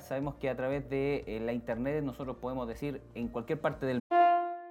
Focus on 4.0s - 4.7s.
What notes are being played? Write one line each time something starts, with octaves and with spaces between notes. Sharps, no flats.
F4